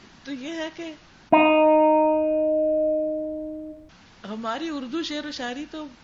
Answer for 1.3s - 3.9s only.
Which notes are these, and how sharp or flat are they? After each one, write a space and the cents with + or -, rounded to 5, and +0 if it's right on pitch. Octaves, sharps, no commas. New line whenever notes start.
D#4 -10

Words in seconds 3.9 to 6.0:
ہماری اردو شعر و شاعری تو